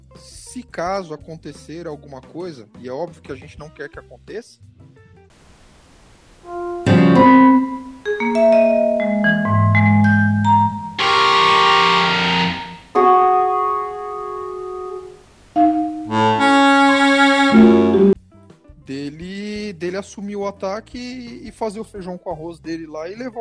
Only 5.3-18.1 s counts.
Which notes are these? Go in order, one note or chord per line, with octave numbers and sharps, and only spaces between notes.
F4
C#3 F3 G3 F#4
C4 B5
G#4
A#3
E5
D#5
G#3
E3
G#2
G#3
G6
A#5
F2 G4 A#4 C6 C#6
F#4 G#4 D#6
D#4 F5
A2
C#4
C6
F#2 A3 F4
G3 G4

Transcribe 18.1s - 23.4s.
dele, dele assumir o ataque e fazer o feijão com arroz dele lá e levar